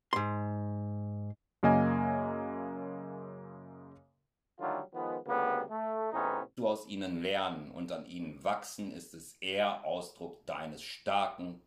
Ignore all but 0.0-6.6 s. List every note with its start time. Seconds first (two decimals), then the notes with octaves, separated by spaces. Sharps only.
0.13 G#2 C6
1.63 F#2 C#3 A#3 A#4 D#5 G#5
4.59 D3 D#3 F#3 G3 A3 F4
4.94 D#3 F3 G#3 B3
5.26 D2 C#3 G3 A#3 B3
5.70 A3
6.12 E2 A2 C3 B3 C#4 D#4